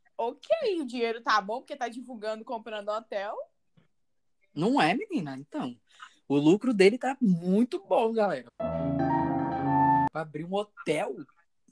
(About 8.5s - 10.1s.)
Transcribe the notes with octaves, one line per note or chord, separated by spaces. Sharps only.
E2 E5
C#3
E3 G5
A#5
F2 G5
F5
F2 G5
G5
C#3
A5
E2 A5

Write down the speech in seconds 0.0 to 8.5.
ok, o dinheiro tá bom, porque tá divulgando comprando hotel. Não é, menina? Então, o lucro dele tá muito bom, galera.